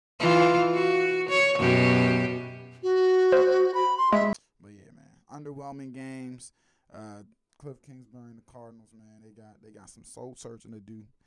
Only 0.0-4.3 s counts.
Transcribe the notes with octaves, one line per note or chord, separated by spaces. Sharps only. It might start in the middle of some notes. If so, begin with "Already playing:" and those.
E3 F4
F#4
C#5
F#2 B2 G4
F#4
C5
B5
C6
G#3 E5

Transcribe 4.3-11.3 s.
But yeah, man, underwhelming games. Uh, Kliff Kingsbury and the Cardinals, man, they got they got some soul searching to do.